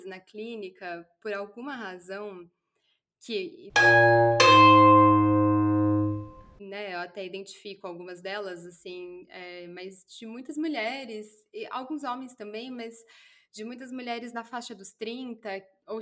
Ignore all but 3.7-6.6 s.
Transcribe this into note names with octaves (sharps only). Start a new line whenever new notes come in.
A#2 G#5
G#2 C5